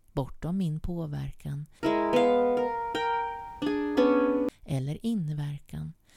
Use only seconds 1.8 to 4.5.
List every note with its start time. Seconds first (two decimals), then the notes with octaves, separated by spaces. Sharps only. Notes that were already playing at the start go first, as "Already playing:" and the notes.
1.83 G#3 E4 A#4
2.13 B3 F5
2.57 A#4
2.95 A#4 G5
3.62 D4 G#4
3.97 B3 C#4 D4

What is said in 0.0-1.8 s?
bortom min påverkan